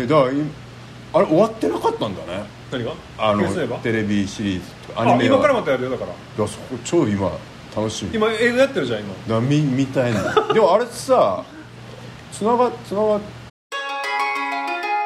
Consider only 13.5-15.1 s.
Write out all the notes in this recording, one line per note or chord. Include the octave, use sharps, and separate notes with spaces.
C#4 C#5
C#4
G#4 B5
G#4 C#6
C#4 B5
F4
F4
G#4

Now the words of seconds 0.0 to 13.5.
ねだからいあれ終わってなかったんだね。何が？あのテレビシリーズアあニメは。今からまたやるよだから。だからそこ超今楽しみ。今映画やってるじゃん今。だから見見たいな でもあれさつながつなが